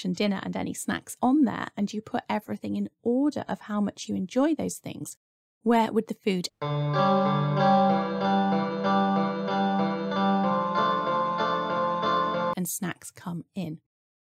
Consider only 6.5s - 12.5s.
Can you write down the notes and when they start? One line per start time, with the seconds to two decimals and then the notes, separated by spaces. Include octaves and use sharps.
6.62 D3
6.94 G3 C#4 G4
7.25 D3
7.57 G3 C#4 G4
7.90 E3
8.21 G3 D4
8.52 E3
8.84 G3 D4
9.16 E3
9.48 G3 D4
9.79 E3
10.12 G3 D4
10.44 F3
10.75 A3 D4 F4
11.07 F3
11.38 A3 D4 F4
11.70 F3
12.02 A3 D4 F4
12.34 F3